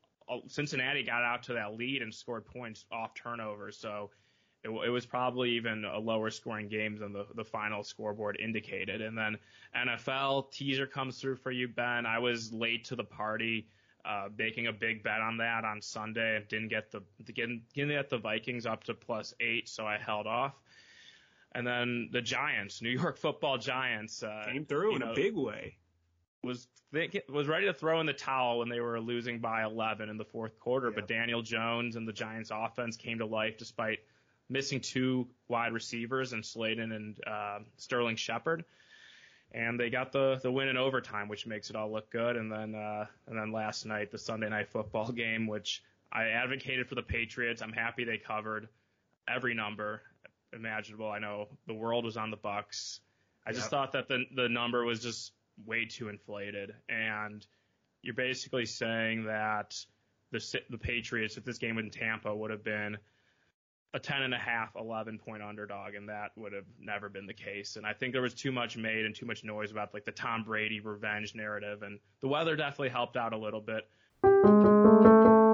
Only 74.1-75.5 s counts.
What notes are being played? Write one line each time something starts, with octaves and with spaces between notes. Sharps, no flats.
G4
G#3
G#3
A3
A3
A3